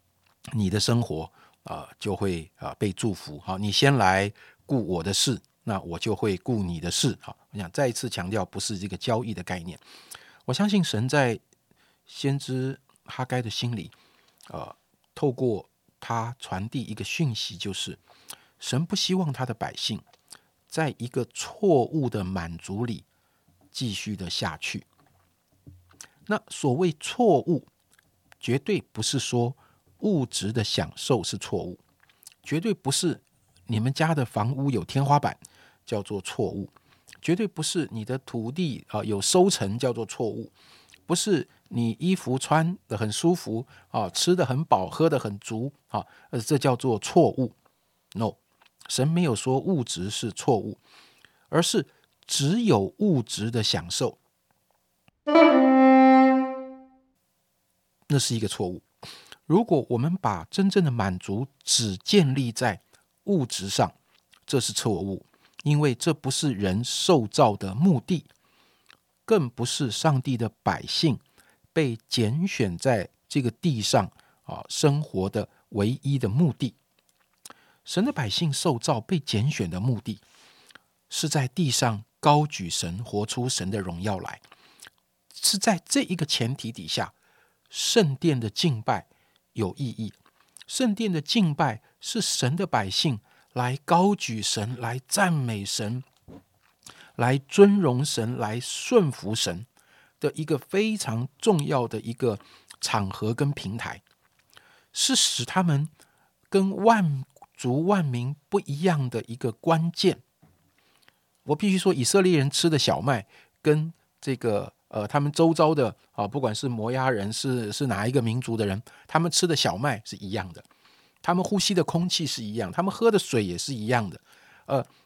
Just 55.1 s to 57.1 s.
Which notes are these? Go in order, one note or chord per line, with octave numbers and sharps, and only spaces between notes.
D4
E4
D4
C4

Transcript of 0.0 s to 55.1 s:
你的生活啊就会啊被祝福。好，你先来顾我的事，那我就会顾你的事。好，我想再一次强调，不是这个交易的概念。我相信神在先知哈该的心里，呃，透过他传递一个讯息，就是神不希望他的百姓在一个错误的满足里继续的下去。那所谓错误，绝对不是说物质的享受是错误，绝对不是你们家的房屋有天花板叫做错误，绝对不是你的土地啊有收成叫做错误，不是你衣服穿的很舒服啊，吃的很饱，喝的很足啊，呃，这叫做错误。No，神没有说物质是错误，而是只有物质的享受，